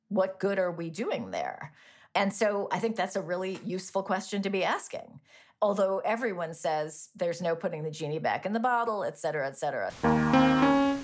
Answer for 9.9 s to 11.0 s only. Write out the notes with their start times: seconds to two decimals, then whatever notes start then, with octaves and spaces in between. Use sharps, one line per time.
10.03 D#2 D#3 A#3
10.33 C4
10.62 C#4